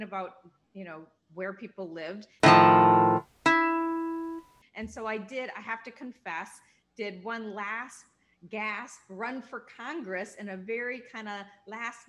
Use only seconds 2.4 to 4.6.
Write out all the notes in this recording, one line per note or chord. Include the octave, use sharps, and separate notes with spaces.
A2 D#3 F3 A5
E4